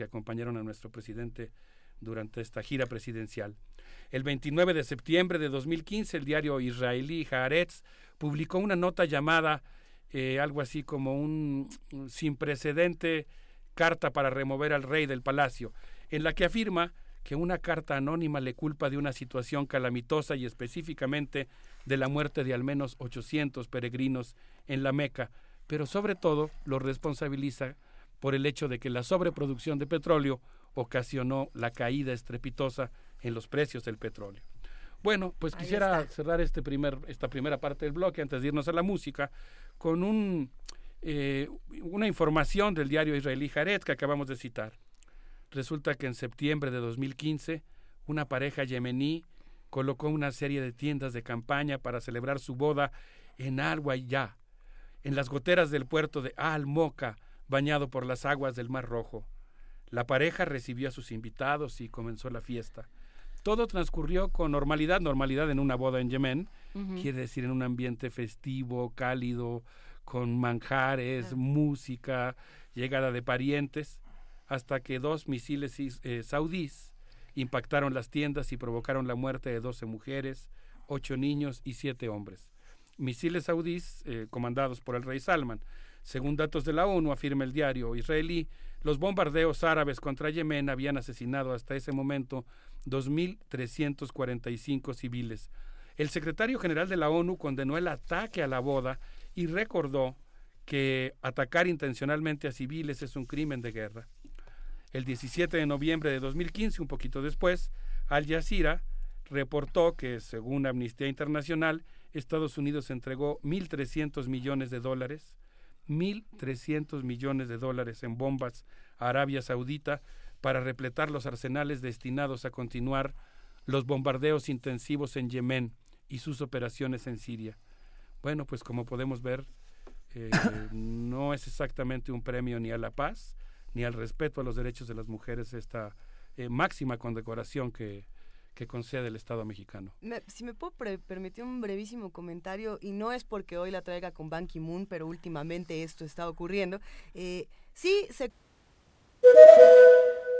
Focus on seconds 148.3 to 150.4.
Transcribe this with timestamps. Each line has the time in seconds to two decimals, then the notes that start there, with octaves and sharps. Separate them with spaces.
149.24 B4
149.35 D#5
149.47 E5
149.58 B4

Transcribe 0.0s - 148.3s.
acompañaron a nuestro presidente durante esta gira presidencial. El 29 de septiembre de 2015, el diario israelí Haaretz publicó una nota llamada eh, algo así como un sin precedente carta para remover al rey del palacio, en la que afirma que una carta anónima le culpa de una situación calamitosa y específicamente de la muerte de al menos 800 peregrinos en la Meca, pero sobre todo lo responsabiliza por el hecho de que la sobreproducción de petróleo ocasionó la caída estrepitosa en los precios del petróleo. Bueno, pues quisiera cerrar este primer, esta primera parte del bloque antes de irnos a la música con un, eh, una información del diario israelí Haaretz que acabamos de citar. Resulta que en septiembre de 2015 una pareja yemení colocó una serie de tiendas de campaña para celebrar su boda en al en las goteras del puerto de Al-Moka, bañado por las aguas del Mar Rojo. La pareja recibió a sus invitados y comenzó la fiesta. Todo transcurrió con normalidad, normalidad en una boda en Yemen, quiere decir en un ambiente festivo, cálido, con manjares, música, llegada de parientes hasta que dos misiles eh, saudíes impactaron las tiendas y provocaron la muerte de 12 mujeres, ocho niños y siete hombres. Misiles saudíes eh, comandados por el rey Salman. Según datos de la ONU, afirma el diario israelí, los bombardeos árabes contra Yemen habían asesinado hasta ese momento 2.345 civiles. El secretario general de la ONU condenó el ataque a la boda y recordó que atacar intencionalmente a civiles es un crimen de guerra. El 17 de noviembre de 2015, un poquito después, Al Jazeera reportó que, según Amnistía Internacional, Estados Unidos entregó 1.300 millones de dólares, 1.300 millones de dólares en bombas a Arabia Saudita para repletar los arsenales destinados a continuar los bombardeos intensivos en Yemen y sus operaciones en Siria. Bueno, pues como podemos ver, eh, no es exactamente un premio ni a la paz, ni al respeto a los derechos de las mujeres esta eh, máxima condecoración que, que concede el Estado mexicano. si me puedo permitir un brevísimo comentario, y no es porque hoy la traiga con Ban Ki-moon, pero últimamente esto está ocurriendo. Eh, sí, se